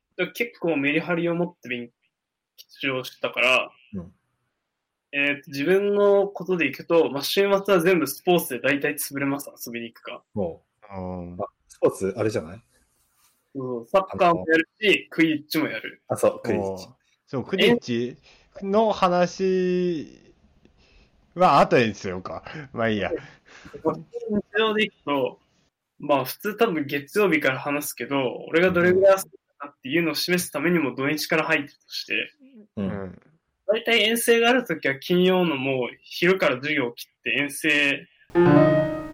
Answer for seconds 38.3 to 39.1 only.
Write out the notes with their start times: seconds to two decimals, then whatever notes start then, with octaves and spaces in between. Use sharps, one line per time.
38.35 F3
38.46 D3
38.56 D#4